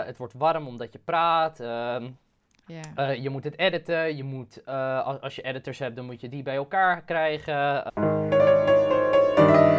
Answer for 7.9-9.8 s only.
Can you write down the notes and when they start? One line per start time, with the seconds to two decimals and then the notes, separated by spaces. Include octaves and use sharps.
7.97 G#2
8.02 D#3
8.32 C#5
8.40 D5
8.47 C#5
8.67 C#5
8.90 C5
9.13 C#5
9.37 G2 D#3 D5
9.48 E5
9.54 D#5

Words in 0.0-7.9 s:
Het wordt warm omdat je praat. Um, uh, je moet het editen. Je moet, uh, als, als, je editors hebt, dan moet je die bij elkaar krijgen.